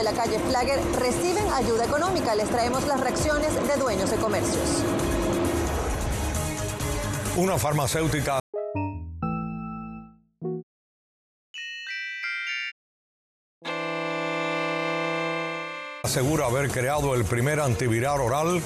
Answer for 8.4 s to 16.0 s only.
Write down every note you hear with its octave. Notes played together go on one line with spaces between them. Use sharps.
G#4 D#5 E5
G2 D4 A#5 D#7 E7
E2
G#1 E3 A3 G5 E6 E7
E3 A#3 F#4
A#6 D#7 E7 F#7
G6 B6 D7
F6 G6 C7 D7
A6 C#7 D7 F7
E3 D4 C5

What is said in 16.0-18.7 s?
asegura haber creado el primer antiviral oral